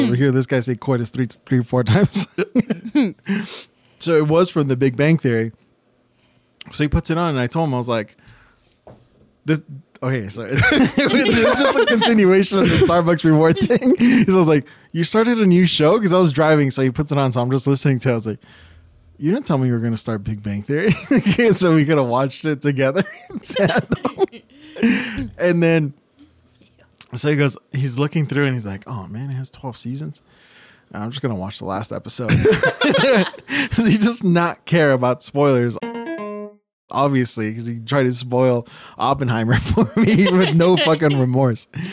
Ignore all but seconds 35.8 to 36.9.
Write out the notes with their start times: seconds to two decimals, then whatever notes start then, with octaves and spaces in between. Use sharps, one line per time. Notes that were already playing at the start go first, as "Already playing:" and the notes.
35.83 A#3
35.94 A#3
36.06 E4
36.18 G#3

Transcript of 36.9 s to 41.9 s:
Obviously, because he tried to spoil Oppenheimer for me with no fucking remorse.